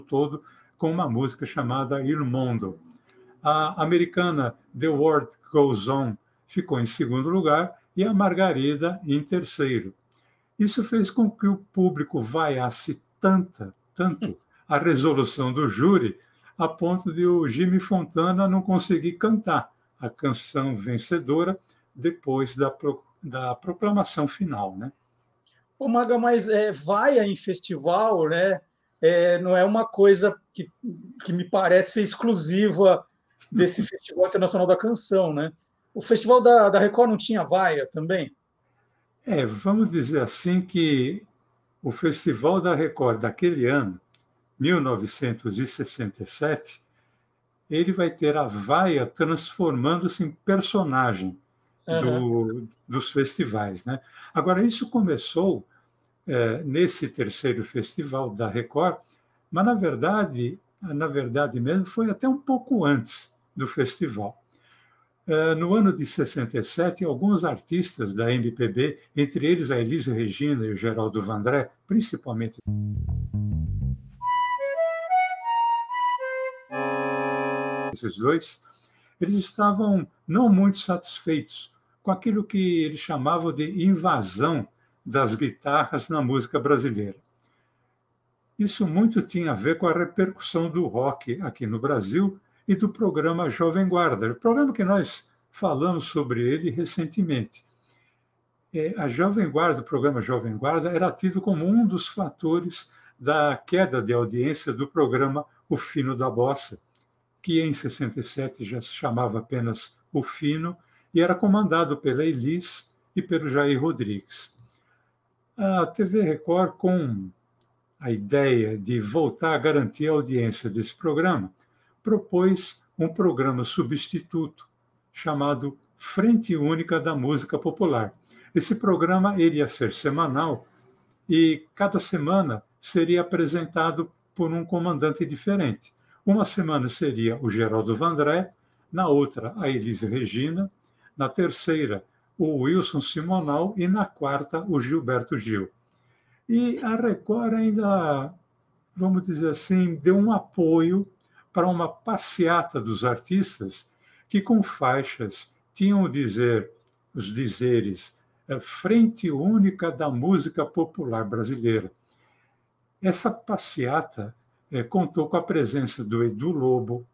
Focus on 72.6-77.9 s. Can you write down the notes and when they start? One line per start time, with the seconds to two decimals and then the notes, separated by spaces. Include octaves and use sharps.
72.67 G#2
72.95 D#1
73.08 E1
73.34 G#2
73.52 D#2
73.67 G1
73.81 C2
74.22 B5
74.59 C#5
74.76 E5
75.09 F#5
75.42 A#5
75.90 B5
76.20 C5
76.72 C#3 C4 D5 G#5